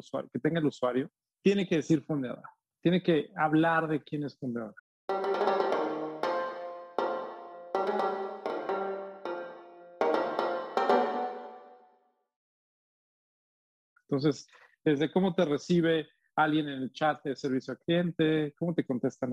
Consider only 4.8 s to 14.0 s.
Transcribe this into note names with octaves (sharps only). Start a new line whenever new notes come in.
G3
G3
F3
G#3
G3
F3
D#3
F3
F3
G3
G#3
G3
D#3
F3
G3
F3
D#3
F3
F3
C4
B3 D4